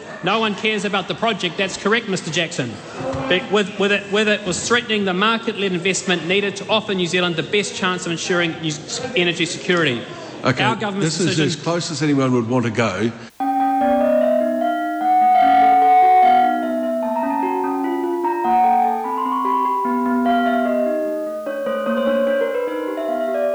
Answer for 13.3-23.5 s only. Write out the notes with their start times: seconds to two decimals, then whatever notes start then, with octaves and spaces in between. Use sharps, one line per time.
13.40 C#4 G5
13.60 C#4 G5
13.81 B3 D5
14.00 B3 D#5
14.21 B3 E5
14.41 D#4
14.61 D#4 F5
14.81 D#4
15.01 A3 F#5
15.21 A3 F#5
15.35 F5
15.42 C#4
15.50 F#5
15.62 A4
15.82 A4 F#5
16.02 F#4 F#5
16.22 B3 F5
16.43 D#4
16.63 B3 E5
16.83 B3 E5
17.03 A#3 A5
17.16 A#5
17.23 C#4
17.30 A5
17.43 F#4
17.64 C#4
17.84 F4
18.04 F4
18.24 D4 A#5
18.44 A#3 F#5
18.64 A4 G5
18.79 G#5
18.84 A4 A5
19.04 C4 B5
19.18 C6
19.25 C4
19.32 C#6
19.45 G4 B5
19.65 G4
19.85 B3
20.06 B3
20.25 G4 F5
20.45 B3 E5
20.65 G4 D#5
20.86 D#4
21.06 A3
21.26 A3
21.46 D4 C#5
21.66 A3 C5
21.86 A#3 C#5
21.97 C5
22.06 D4 C#5
22.27 D4 C5
22.41 A#4
22.47 D4
22.55 B4
22.67 D#4 C5
22.88 G4
22.97 E5
23.08 B3 F5
23.21 E5
23.28 G4
23.34 D5